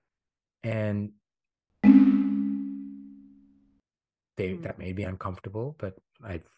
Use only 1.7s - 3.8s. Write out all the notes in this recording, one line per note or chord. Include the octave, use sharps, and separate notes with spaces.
G#3 C4 C#4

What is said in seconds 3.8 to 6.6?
they mm-hmm. that made me uncomfortable, but I